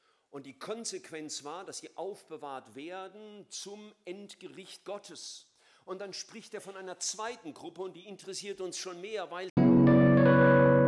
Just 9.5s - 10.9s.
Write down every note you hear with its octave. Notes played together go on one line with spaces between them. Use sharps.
C#3 F#3 B3 E4
D5
C#5
B4